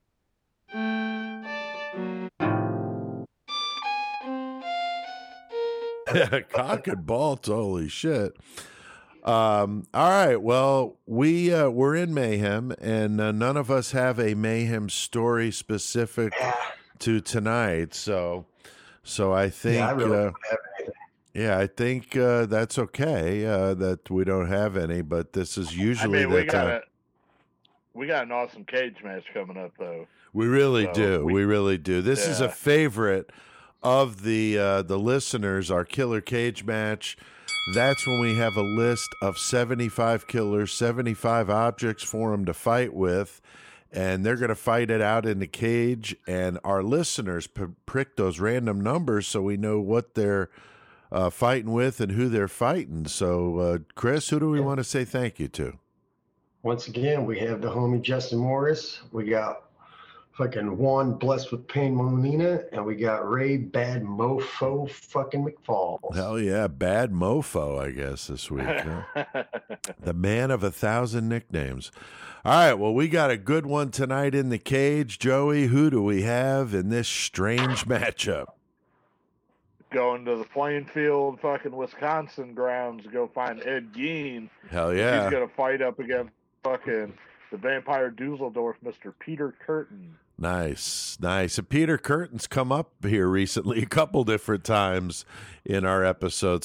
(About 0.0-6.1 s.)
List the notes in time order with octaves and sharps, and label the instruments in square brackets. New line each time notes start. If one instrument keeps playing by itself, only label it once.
[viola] A3 G5
D5 A5
F#3 A#3
[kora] A2 C3 D#3 F3
[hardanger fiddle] D6
G#5
C4
F5
F#5
A#4